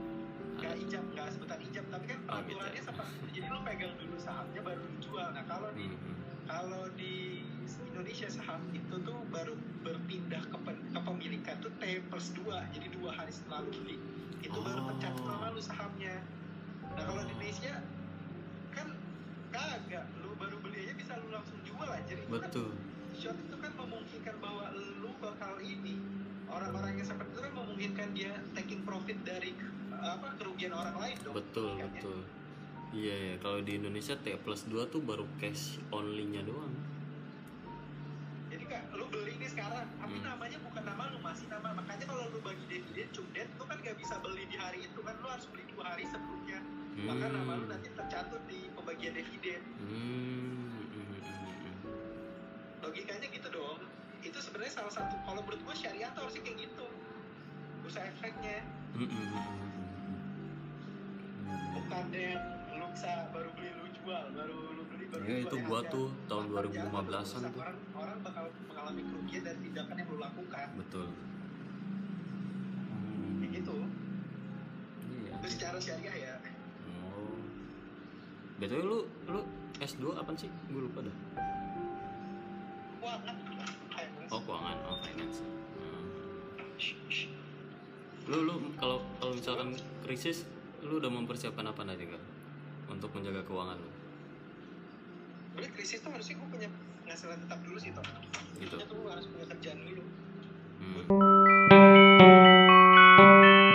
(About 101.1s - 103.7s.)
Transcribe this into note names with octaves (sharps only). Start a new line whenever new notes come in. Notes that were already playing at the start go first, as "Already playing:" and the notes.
Already playing: G3
E6
B6 D7
G3 G6
C#7 F#7
F#3 E6
B6 F#7
C#6
F#6 C#7 F#7
G3 F#6
A6 E7 G7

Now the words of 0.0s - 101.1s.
nggak ijab nggak sebutan ijab tapi kan Oh, gitu peraturannya ya. seperti itu jadi lu pegang dulu sahamnya baru lu jual nah kalau di Hmm, hmm. kalau di Indonesia saham itu tuh baru berpindah ke pen- kepemilikan tuh T plus 2 jadi dua hari setelah lu beli itu baru Oh. tercatat nama lu sahamnya nah kalau di Indonesia kan kagak baru aja bisa lu langsung jual aja itu kan Betul. short itu kan memungkinkan bahwa lu bakal ini orang-orang yang seperti itu kan memungkinkan dia taking profit dari apa kerugian orang lain dong Betul, Kayaknya. betul. Iya, ya. kalau di Indonesia T plus 2 tuh baru cash only-nya doang. Jadi kak, lu beli ini sekarang, tapi Hmm. namanya bukan nama lu masih nama. Makanya kalau lu bagi dividen, cumdet, lu kan gak bisa beli di hari itu kan, lu harus beli dua hari sebelumnya. Maka nama lu nanti tercatut di pembagian dividen. Hmm, hmm, hmm, hmm. Logikanya gitu dong. Itu sebenarnya salah satu. Kalau menurut gua syariah tuh harusnya kayak gitu. Usaha efeknya, bukannya lu bisa baru beli lu jual, baru lu beli baru Ya, itu gua tuh tahun Bahkan jangan 2015-an rusak, tuh. Orang, orang bakal mengalami kerugian dari tindakan yang lu lakukan. Betul. Hmm. Kayak gitu. Iya. Itu secara syariah ya. Oh. Betul lu lu S2 apa sih? Gue lupa dah. Finance. Oh, keuangan, oh finance. Hmm. Lu lu kalau kalau misalkan krisis lu udah mempersiapkan apa nanti kak untuk menjaga keuangan lu? Sebenarnya krisis tuh harusnya gue punya penghasilan tetap dulu sih toh. Gitu. Kita tuh harus punya kerjaan dulu buat Hmm.